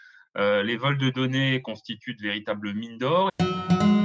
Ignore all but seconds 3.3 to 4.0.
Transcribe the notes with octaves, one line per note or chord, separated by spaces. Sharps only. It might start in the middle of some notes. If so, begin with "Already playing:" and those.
F#3
F#3
G#3